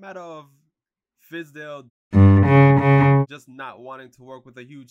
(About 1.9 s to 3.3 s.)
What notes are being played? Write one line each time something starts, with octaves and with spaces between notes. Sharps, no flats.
G2
C#3
C#3